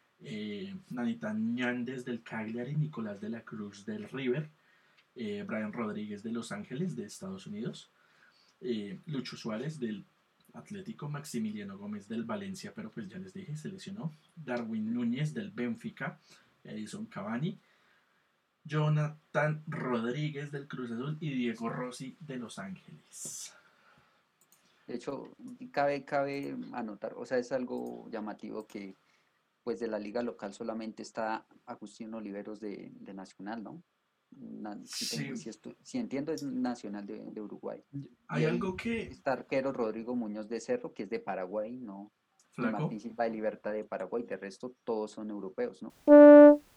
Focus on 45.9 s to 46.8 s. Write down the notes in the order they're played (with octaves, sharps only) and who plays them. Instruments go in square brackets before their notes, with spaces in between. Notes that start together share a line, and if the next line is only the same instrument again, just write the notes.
[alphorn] D4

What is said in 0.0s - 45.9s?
eh, Nanita Ñandes del Cagliari, Nicolás de la Cruz del River, eh, Brian Rodríguez de Los Ángeles, de Estados Unidos, Lucho Suárez del Atlético, Maximiliano Gómez del Valencia, pero pues ya les dije, se lesionó, Darwin Núñez del Benfica, Edison Cavani, Jonathan Rodríguez del Cruz Azul y Diego Rossi de Los Ángeles. De hecho, cabe, cabe anotar, o sea, es algo llamativo que pues de la liga local solamente está Agustín Oliveros de Nacional, ¿no? si, entiendo, es nacional de, Uruguay. Hay algo que. Está arquero Rodrigo Muñoz de Cerro, que es de Paraguay, ¿no? Martín Silva de Libertad de Paraguay, de resto todos son europeos, ¿no?